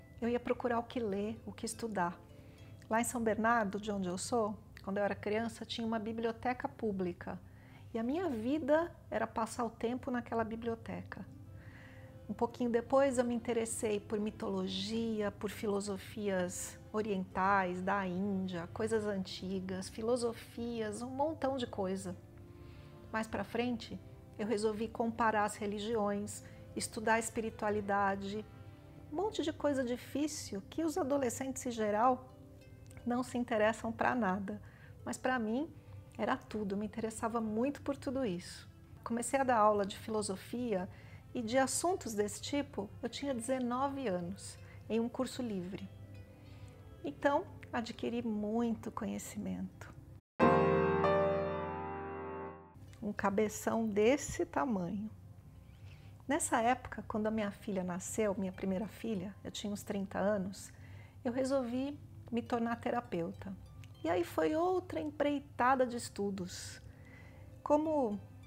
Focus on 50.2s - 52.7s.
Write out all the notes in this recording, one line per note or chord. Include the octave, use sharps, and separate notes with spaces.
F2 D#3 G3 A#3 C5
D5